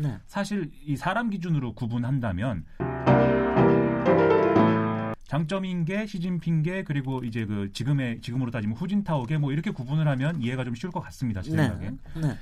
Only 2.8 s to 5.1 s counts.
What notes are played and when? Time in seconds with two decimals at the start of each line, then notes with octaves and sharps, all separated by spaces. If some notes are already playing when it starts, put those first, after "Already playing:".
Already playing: D2 C3 F3
3.06 C2 C3 G3 A#3 D4
3.56 E2 C3 E3 G3 A#3
4.06 G2 E3 G3 C5
4.18 A#4
4.30 A4
4.38 E4
4.43 F4
4.56 A2 E3 A3 E4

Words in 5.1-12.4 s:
장점인 게 시진핑계 그리고 이제 그 지금의 지금으로 따지면 후진타오게 뭐 이렇게 구분을 하면 이해가 좀 쉬울 것 같습니다. 제 생각에. 네. 네.